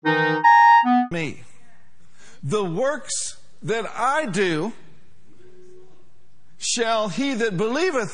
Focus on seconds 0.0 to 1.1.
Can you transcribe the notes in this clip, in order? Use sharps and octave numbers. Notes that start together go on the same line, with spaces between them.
D#3 E3 D#4
G#5 A#5
B3